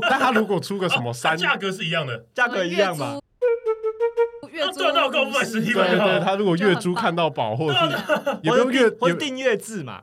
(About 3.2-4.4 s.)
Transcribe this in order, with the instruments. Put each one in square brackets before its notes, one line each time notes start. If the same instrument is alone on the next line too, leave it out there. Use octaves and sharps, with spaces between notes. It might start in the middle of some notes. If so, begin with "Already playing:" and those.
[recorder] B4
A#4
A4
A4
A#4
A#4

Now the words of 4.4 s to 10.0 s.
月租月租对那我干嘛不买实体对本对，他如果月租看到宝，或者是也不用月，也或者订阅制嘛？